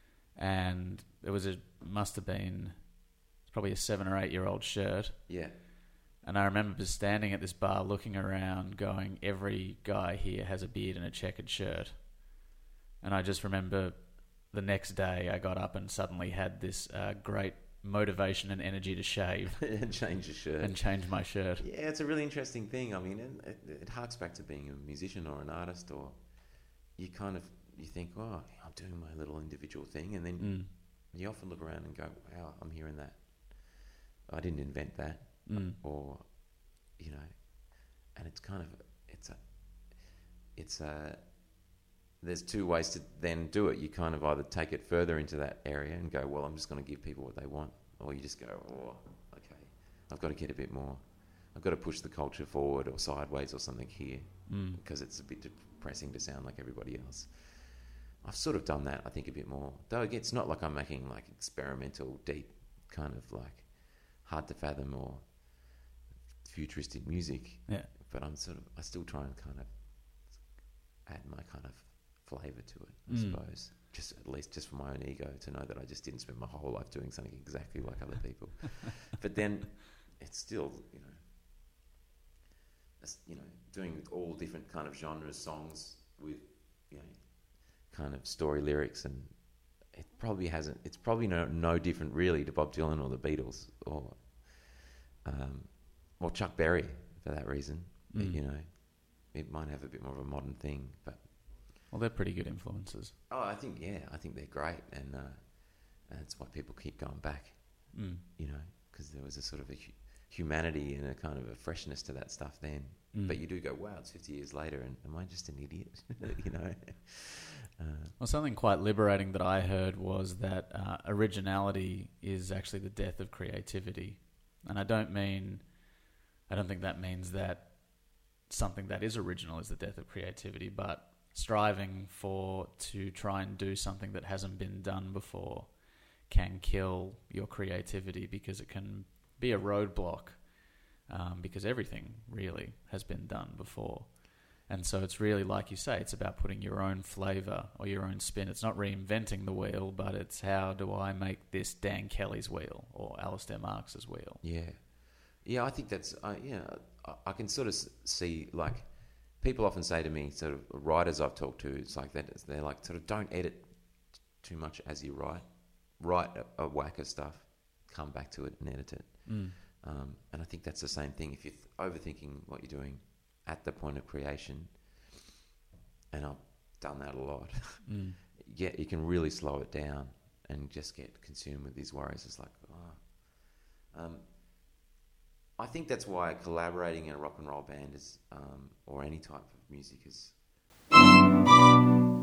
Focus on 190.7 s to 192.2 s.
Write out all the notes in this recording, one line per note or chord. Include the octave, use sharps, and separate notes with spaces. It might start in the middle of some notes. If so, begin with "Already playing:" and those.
G1 F#2 E3 B3 D4 C6 E6
B1 B2 F#3 B3 D4 B5 D6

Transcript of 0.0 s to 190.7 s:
and it was a must have been probably a seven or eight year old shirt. Yeah. And I remember just standing at this bar, looking around, going, "Every guy here has a beard and a checkered shirt." And I just remember the next day, I got up and suddenly had this uh, great motivation and energy to shave and Change your shirt. and change my shirt. Yeah, it's a really interesting thing. I mean, and it, it harks back to being a musician or an artist, or you kind of you think, oh, I'm doing my little individual thing, and then Mm. you often look around and go, wow, I'm hearing that. I didn't invent that, Mm. or you know, and it's kind of it's a it's a there's two ways to then do it. You kind of either take it further into that area and go, well, I'm just going to give people what they want, or you just go, oh, okay, I've got to get a bit more. I've got to push the culture forward or sideways or something here Mm. because it's a bit depressing to sound like everybody else. I've sort of done that, I think, a bit more. Though again, it's not like I'm making like experimental, deep, kind of like hard to fathom or futuristic music. Yeah. But I'm sort of, I still try and kind of add my kind of flavour to it, I Mm. suppose. Just at least just for my own ego to know that I just didn't spend my whole life doing something exactly like other people. but then it's still, you know, you know, doing all different kind of genres, songs with, you know, kind of story lyrics, and it probably hasn't. It's probably no no different really to Bob Dylan or the Beatles or, um, or Chuck Berry for that reason. Mm. You know, it might have a bit more of a modern thing, but Well, they're pretty good influences. oh, I think yeah, I think they're great, and uh, that's why people keep going back. Mm. You know, because there was a sort of a hu- humanity and a kind of a freshness to that stuff then. Mm. But you do go, wow, it's 50 years later, and am I just an idiot? you know? Uh, Well, something quite liberating that I heard was that uh, originality is actually the death of creativity, and I don't mean, I don't think that means that something that is original is the death of creativity, but striving for to try and do something that hasn't been done before can kill your creativity because it can be a roadblock um, because everything really has been done before. And so it's really, like you say, it's about putting your own flavour or your own spin. It's not reinventing the wheel, but it's how do I make this Dan Kelly's wheel or Alistair Marks's wheel? Yeah, yeah. I think that's uh, yeah. I can sort of see like people often say to me, sort of writers I've talked to, it's like that. They're like sort of don't edit too much as you write. Write a, a whack of stuff, come back to it and edit it. Mm. Um, and I think that's the same thing. If you're th- overthinking what you're doing at the point of creation, and I've done that a lot, Mm. yeah, you can really slow it down and just get consumed with these worries. It's like, oh. Um, I think that's why collaborating in a rock and roll band is, um, or any type of music, is